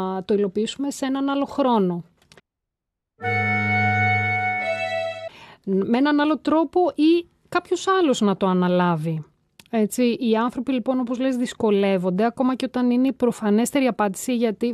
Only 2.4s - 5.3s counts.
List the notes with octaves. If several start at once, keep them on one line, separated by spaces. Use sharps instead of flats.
G#2 A4 A#4 F#5
E5